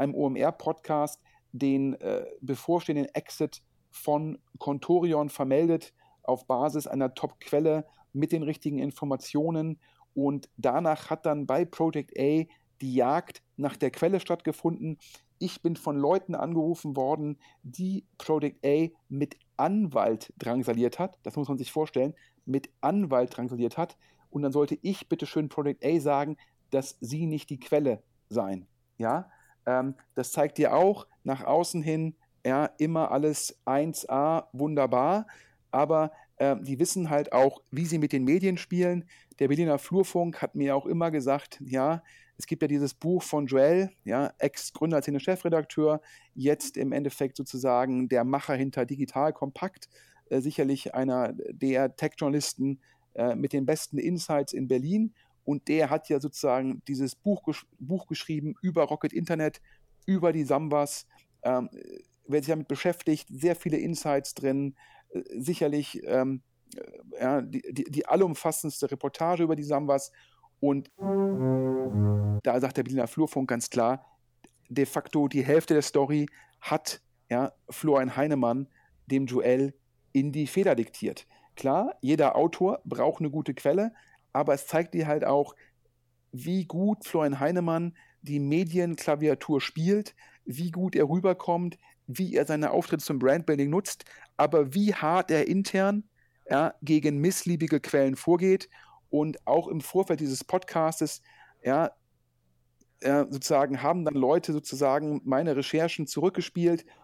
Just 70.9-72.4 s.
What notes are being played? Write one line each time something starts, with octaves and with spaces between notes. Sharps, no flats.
G3
C3
G#2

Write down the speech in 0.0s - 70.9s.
einem OMR-Podcast den äh, bevorstehenden Exit von Contorion vermeldet auf Basis einer Top-Quelle mit den richtigen Informationen. Und danach hat dann bei Project A die Jagd nach der Quelle stattgefunden. Ich bin von Leuten angerufen worden, die Project A mit Anwalt drangsaliert hat, das muss man sich vorstellen, mit Anwalt drangsaliert hat. Und dann sollte ich bitte schön Project A sagen, dass sie nicht die Quelle seien. Ja, ähm, das zeigt dir auch nach außen hin, ja, immer alles 1A, wunderbar. Aber äh, die wissen halt auch, wie sie mit den Medien spielen. Der Berliner Flurfunk hat mir auch immer gesagt, ja, es gibt ja dieses Buch von Joel, ja, Ex-Gründer, als Chefredakteur, jetzt im Endeffekt sozusagen der Macher hinter Digital Kompakt, äh, sicherlich einer der Tech-Journalisten äh, mit den besten Insights in Berlin. Und der hat ja sozusagen dieses Buch, Buch geschrieben über Rocket Internet, über die Sambas, ähm, wer sich damit beschäftigt, sehr viele Insights drin, sicherlich ähm, äh, ja, die, die, die allumfassendste Reportage über die Sambas. Und